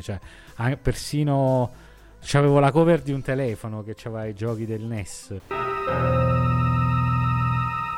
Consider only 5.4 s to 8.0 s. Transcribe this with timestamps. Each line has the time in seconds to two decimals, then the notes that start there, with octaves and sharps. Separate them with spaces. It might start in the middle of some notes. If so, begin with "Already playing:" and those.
5.51 G4 E5 A#5 D#6 E6
5.87 B1 E2 C5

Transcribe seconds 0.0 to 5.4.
Cioè, persino avevo la cover di un telefono che aveva i giochi del NES.